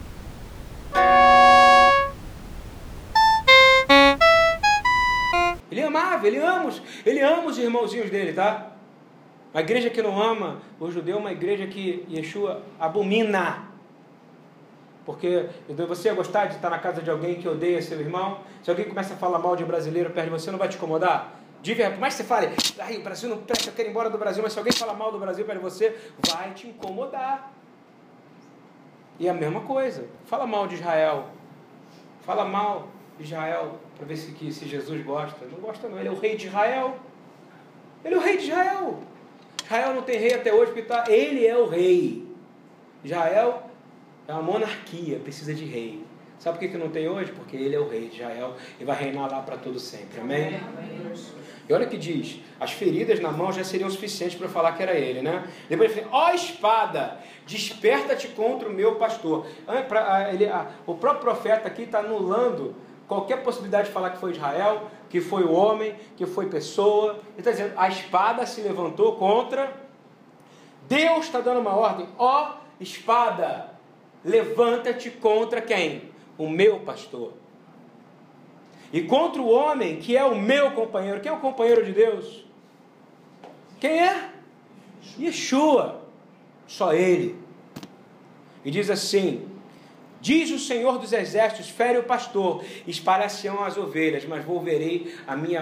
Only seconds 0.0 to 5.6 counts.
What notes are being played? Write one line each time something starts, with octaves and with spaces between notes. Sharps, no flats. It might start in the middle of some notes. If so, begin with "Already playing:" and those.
B3 F4 F#4 C#5
A5
C5
C#4
E5
G#5
B5
F4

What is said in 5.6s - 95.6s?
Ele amava, ele ama, ele ama os irmãozinhos dele, tá? Uma igreja que não ama o judeu é uma igreja que Yeshua abomina. Porque você ia gostar de estar na casa de alguém que odeia seu irmão? Se alguém começa a falar mal de brasileiro perto de você, não vai te incomodar? Diga, por mais que você fale, o Brasil não presta, eu quero ir embora do Brasil, mas se alguém fala mal do Brasil perto de você, vai te incomodar. E a mesma coisa, fala mal de Israel. Fala mal de Israel para ver se, que, se Jesus gosta. Não gosta não, ele é o rei de Israel. Ele é o rei de Israel. Israel não tem rei até hoje, porque tá, ele é o rei. Israel é uma monarquia, precisa de rei. Sabe por que, que não tem hoje? Porque ele é o rei de Israel e vai reinar lá para todo sempre. Amém? E olha o que diz: as feridas na mão já seriam suficientes para falar que era ele, né? Depois ele fala: ó espada, desperta-te contra o meu pastor. Ele, o próprio profeta aqui está anulando qualquer possibilidade de falar que foi Israel, que foi o homem, que foi pessoa. Ele está dizendo: a espada se levantou contra. Deus está dando uma ordem: ó espada, levanta-te contra quem? O meu pastor. E contra o homem que é o meu companheiro. Quem é o companheiro de Deus? Quem é? Yeshua. Só ele. E diz assim: Diz o Senhor dos Exércitos: fere o pastor, espalha-se-ão as ovelhas, mas volverei a minha